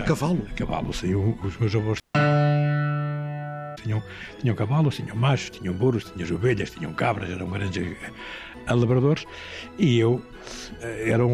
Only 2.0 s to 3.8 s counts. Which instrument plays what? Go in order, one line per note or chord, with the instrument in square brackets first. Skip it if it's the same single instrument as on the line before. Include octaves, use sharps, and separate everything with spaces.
[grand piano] D3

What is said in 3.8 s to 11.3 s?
tinham, tinham cavalos, tinham machos, tinham burros, tinham ovelhas, tinham cabras, eram grandes eh, labradores. E eu eh, era um